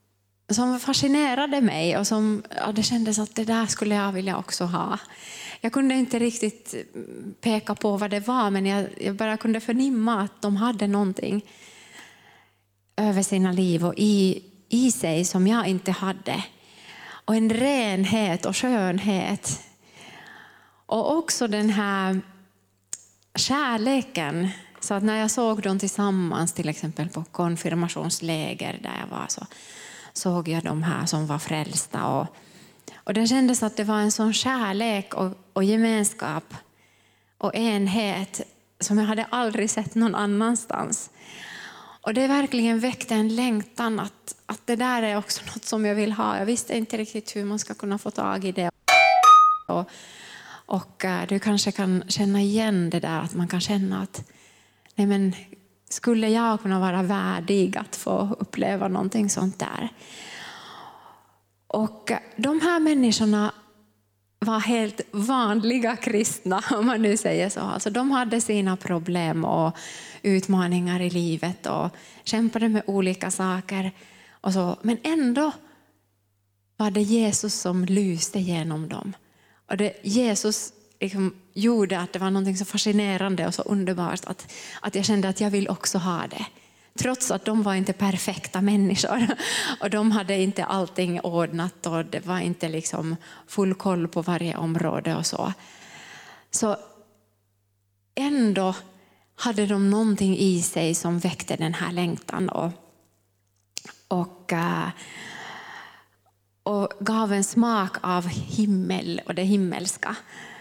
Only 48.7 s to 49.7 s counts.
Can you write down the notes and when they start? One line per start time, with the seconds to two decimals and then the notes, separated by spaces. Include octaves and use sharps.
48.88 E5 F#5 G5
49.23 D#6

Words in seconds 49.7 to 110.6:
Och, och eh, du kanske kan känna igen det där att man kan känna att nej men, skulle jag kunna vara värdig att få uppleva någonting sånt där? Och eh, de här människorna var helt vanliga kristna, om man nu säger så. Alltså, de hade sina problem och utmaningar i livet och kämpade med olika saker. Och så. Men ändå var det Jesus som lyste genom dem. Och det, Jesus liksom gjorde att det var något så fascinerande och så underbart att, att jag kände att jag vill också ha det. Trots att de var inte perfekta människor och de hade inte allting ordnat och det var inte liksom full koll på varje område och så. Så ändå hade de någonting i sig som väckte den här längtan och, och, och gav en smak av himmel och det himmelska.